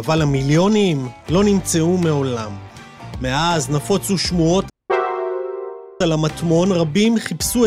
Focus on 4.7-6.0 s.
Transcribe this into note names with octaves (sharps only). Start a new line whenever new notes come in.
F#4 G4 A#4 C5 E5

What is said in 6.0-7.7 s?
על המטמון, רבים חיפשו